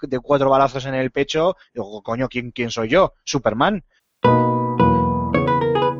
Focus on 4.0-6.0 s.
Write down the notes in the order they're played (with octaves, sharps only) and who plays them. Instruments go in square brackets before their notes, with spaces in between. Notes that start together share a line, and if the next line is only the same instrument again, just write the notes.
[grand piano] B2 A#3 D#4 [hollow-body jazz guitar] B4
[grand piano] E2 B2 F#3 A#3 [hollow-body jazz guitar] B4
[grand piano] C#3 E3 B3 [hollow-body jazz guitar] C#5
[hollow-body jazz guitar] B4
A#4
G#4
B4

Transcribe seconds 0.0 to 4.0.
de cuatro balazos en el pecho, digo, coño, ¿quién, quién soy yo? Superman.